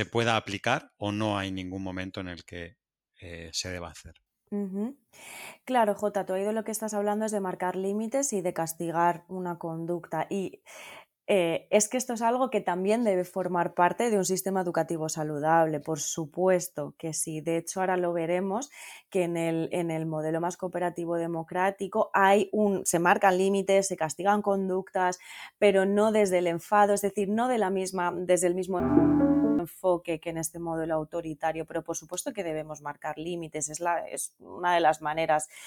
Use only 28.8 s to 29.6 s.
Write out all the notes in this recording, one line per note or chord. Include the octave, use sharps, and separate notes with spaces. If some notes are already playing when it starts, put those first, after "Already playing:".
Already playing: E2 C3
D4
E3
C#4
A3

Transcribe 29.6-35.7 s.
enfoque que en este modelo autoritario, pero por supuesto que debemos marcar límites, es, la, es una de las maneras